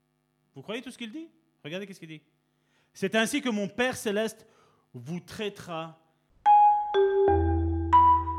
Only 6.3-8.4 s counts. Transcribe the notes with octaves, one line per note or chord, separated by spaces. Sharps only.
G#5
G4
E2
B5